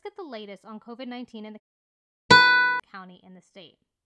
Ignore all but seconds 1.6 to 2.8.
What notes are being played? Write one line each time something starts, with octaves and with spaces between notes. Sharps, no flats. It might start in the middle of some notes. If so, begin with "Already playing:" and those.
B4